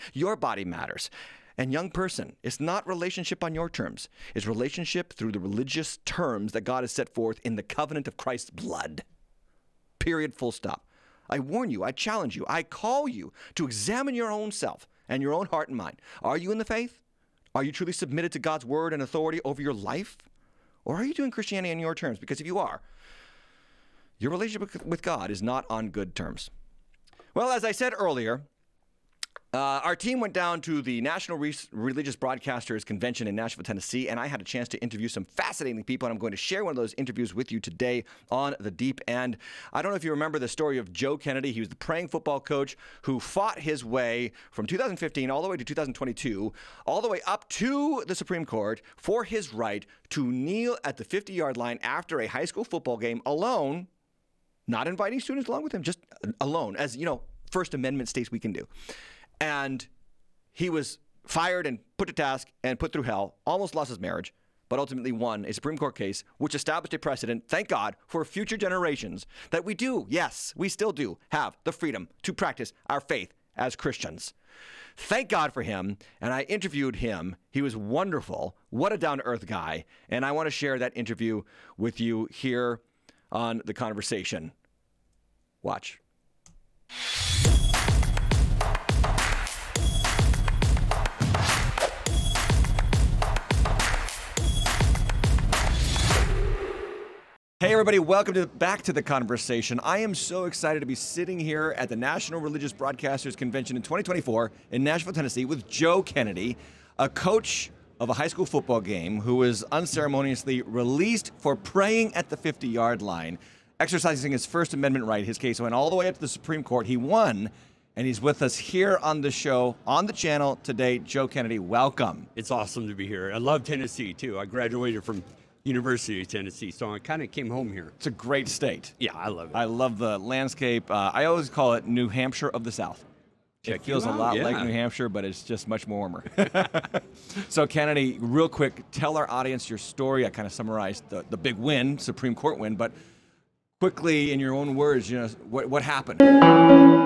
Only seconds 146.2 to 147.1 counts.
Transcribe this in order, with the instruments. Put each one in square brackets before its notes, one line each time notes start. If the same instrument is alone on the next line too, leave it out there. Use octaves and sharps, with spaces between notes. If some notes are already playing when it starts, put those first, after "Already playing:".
Already playing: [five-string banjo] C#4
E3
C#4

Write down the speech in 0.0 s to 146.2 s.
Your body matters. And young person, it's not relationship on your terms. It's relationship through the religious terms that God has set forth in the covenant of Christ's blood. Period, full stop. I warn you, I challenge you, I call you to examine your own self and your own heart and mind. Are you in the faith? Are you truly submitted to God's word and authority over your life? Or are you doing Christianity on your terms? Because if you are, your relationship with God is not on good terms. Well, as I said earlier, uh, our team went down to the National Re- Religious Broadcasters Convention in Nashville, Tennessee, and I had a chance to interview some fascinating people, and I'm going to share one of those interviews with you today on the deep end. I don't know if you remember the story of Joe Kennedy. He was the praying football coach who fought his way from 2015 all the way to 2022, all the way up to the Supreme Court for his right to kneel at the 50 yard line after a high school football game alone, not inviting students along with him, just alone, as you know, First Amendment states we can do and he was fired and put to task and put through hell, almost lost his marriage, but ultimately won a Supreme Court case which established a precedent, thank God, for future generations that we do, yes, we still do have the freedom to practice our faith as Christians. Thank God for him. And I interviewed him. He was wonderful. What a down to earth guy. And I want to share that interview with you here on the conversation. Watch. Hey, everybody, welcome to, back to the conversation. I am so excited to be sitting here at the National Religious Broadcasters Convention in 2024 in Nashville, Tennessee, with Joe Kennedy, a coach of a high school football game who was unceremoniously released for praying at the 50 yard line, exercising his First Amendment right. His case went all the way up to the Supreme Court. He won, and he's with us here on the show, on the channel today. Joe Kennedy, welcome. It's awesome to be here. I love Tennessee, too. I graduated from University of Tennessee, so I kind of came home here. It's a great state. Yeah, I love it. I love the landscape. Uh, I always call it New Hampshire of the South. Check it feels a lot yeah. like New Hampshire, but it's just much more warmer. so, Kennedy, real quick, tell our audience your story. I kind of summarized the, the big win, Supreme Court win, but quickly, in your own words, you know, what, what happened?